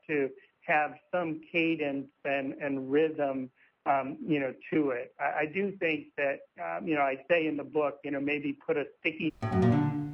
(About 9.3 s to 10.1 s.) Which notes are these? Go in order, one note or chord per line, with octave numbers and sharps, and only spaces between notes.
A2
F#2
A#2
D3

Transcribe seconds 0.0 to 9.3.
to have some cadence and, and rhythm um, you know to it I, I do think that um, you know I say in the book you know maybe put a sticky